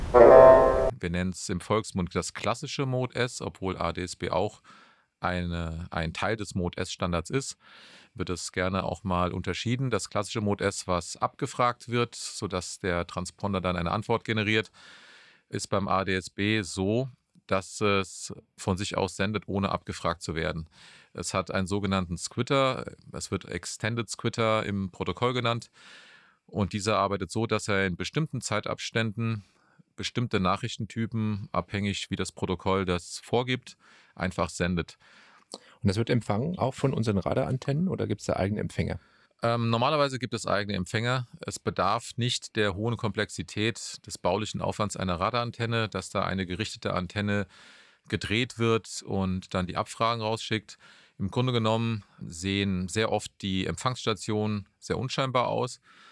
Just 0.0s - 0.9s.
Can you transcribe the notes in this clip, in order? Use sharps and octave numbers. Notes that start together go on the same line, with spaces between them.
B2
A#2
C#3
C3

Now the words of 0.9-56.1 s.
wir nennen es im Volksmund das klassische Mode S, obwohl ADSB auch eine, ein Teil des Mode S-Standards ist, wird es gerne auch mal unterschieden. Das klassische Mode S, was abgefragt wird, sodass der Transponder dann eine Antwort generiert, ist beim ADSB so, dass es von sich aus sendet, ohne abgefragt zu werden. Es hat einen sogenannten Squitter, es wird Extended Squitter im Protokoll genannt. Und dieser arbeitet so, dass er in bestimmten Zeitabständen bestimmte Nachrichtentypen, abhängig wie das Protokoll das vorgibt, einfach sendet. Und das wird empfangen auch von unseren Radarantennen oder gibt es da eigene Empfänger? Ähm, normalerweise gibt es eigene Empfänger. Es bedarf nicht der hohen Komplexität des baulichen Aufwands einer Radarantenne, dass da eine gerichtete Antenne gedreht wird und dann die Abfragen rausschickt. Im Grunde genommen sehen sehr oft die Empfangsstationen sehr unscheinbar aus.